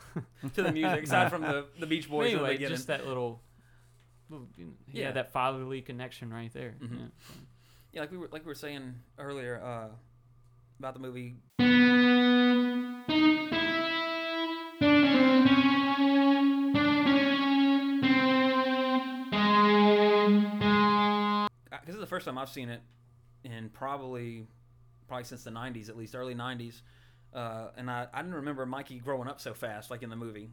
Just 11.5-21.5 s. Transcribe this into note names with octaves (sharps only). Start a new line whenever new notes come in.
B3
D#4
E4
D4
C#4
C4
C#4
D4
C#4
C4
G#3
G#3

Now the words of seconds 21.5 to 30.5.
because this is the first time I've seen it in probably probably since the '90s, at least early '90s. Uh, and I, I didn't remember Mikey growing up so fast, like in the movie.